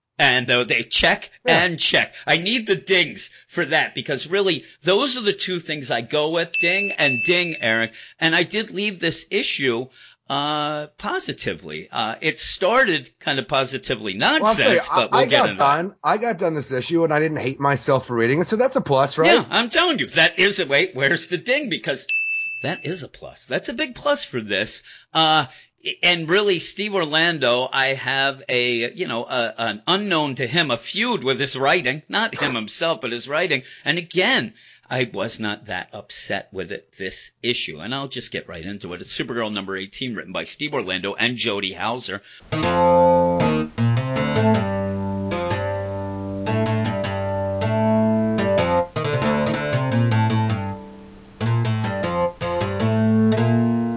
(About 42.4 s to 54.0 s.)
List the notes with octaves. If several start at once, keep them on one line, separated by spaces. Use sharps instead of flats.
D#3
F2 F3
D#2 D#3
A#2
C3
D2 D3
A2 A3
G2 G3
F2 F3
G2 G3
A2 A3
A2 A3
G2 G3
G2 G3
A2 A3
G2 G3
F2 F3
D#3
D3
C3
D2 D3
D#3
D2 D3
C3
A#2
A2
A2
G2
A2
A#2
A2
G2 G3
F2 F3
F2 F3
G2 G3
A2 A3
A3
A#2 A#3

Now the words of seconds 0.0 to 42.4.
And uh, they check Yeah. and check. I need the dings for that because really those are the two things I go with, ding and ding, Eric. And I did leave this issue uh positively. Uh it started kind of positively Well, you, nonsense, I, but we'll I get got into that. done. I got done this issue and I didn't hate myself for reading it, so that's a plus, right? Yeah, I'm telling you, that is a wait. Where's the ding? Because that is a plus. That's a big plus for this. Uh, and really, Steve Orlando, I have a, you know, a, an unknown to him, a feud with his writing, not him himself, but his writing. And again, I was not that upset with it this issue. And I'll just get right into it. It's Supergirl number 18 written by Steve Orlando and Jody Houser.